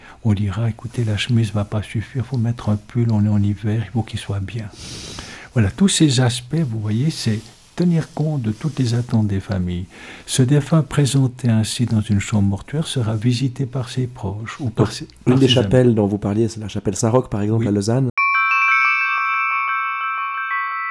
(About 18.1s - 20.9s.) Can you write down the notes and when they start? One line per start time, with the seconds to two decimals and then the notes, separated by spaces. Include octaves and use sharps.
18.18 C#6 D7
18.34 E6 G6 D7
18.51 C#6 E7
18.62 D7
18.68 E6 G6 C#7
18.82 D6 D7
19.01 G6
19.18 D6
19.34 G6
19.51 C#6
19.68 E6 G6
19.84 C#6
20.01 E6 G6
20.18 C#6
20.34 E6 G6
20.51 C#6 B6
20.68 E6 G6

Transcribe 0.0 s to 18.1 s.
On dira écoutez, la chemise ne va pas suffire, il faut mettre un pull, on est en hiver, il faut qu'il soit bien. Voilà, tous ces aspects, vous voyez, c'est tenir compte de toutes les attentes des familles. Ce défunt présenté ainsi dans une chambre mortuaire sera visité par ses proches ou par, ses, Une des chapelles dont vous parliez, c'est la chapelle Saint-Roch, par exemple, à Lausanne,